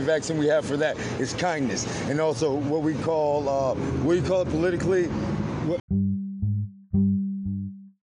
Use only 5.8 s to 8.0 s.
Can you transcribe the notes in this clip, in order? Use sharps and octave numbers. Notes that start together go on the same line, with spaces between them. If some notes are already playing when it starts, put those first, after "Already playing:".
G2 G3
G#2
G2 G3
G2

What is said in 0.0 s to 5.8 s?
vaccine we have for that is kindness, and also what we call uh, what do you call it politically? What,